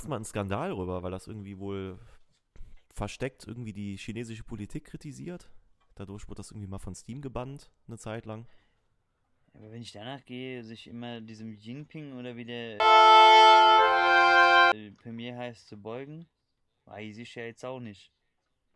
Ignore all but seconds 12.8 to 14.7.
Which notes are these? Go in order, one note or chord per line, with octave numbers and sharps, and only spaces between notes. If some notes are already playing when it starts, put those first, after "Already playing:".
Already playing: F4 A4 E5
F4 C5 G5